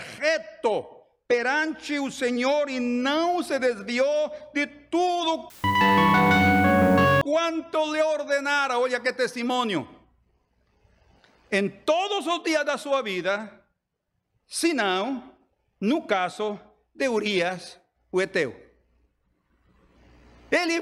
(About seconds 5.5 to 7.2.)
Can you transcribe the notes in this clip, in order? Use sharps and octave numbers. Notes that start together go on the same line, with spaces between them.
G2 B5
B5
G2 A5
E3 C#6
G2 F#5
F#2 F#5
D4
A3 C#5
F#2
C#3 C#5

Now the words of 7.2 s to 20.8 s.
quanto lhe ordenara. Olha que testemunho. Em todos os dias da sua vida, senão no caso de Urias, o Eteu. Ele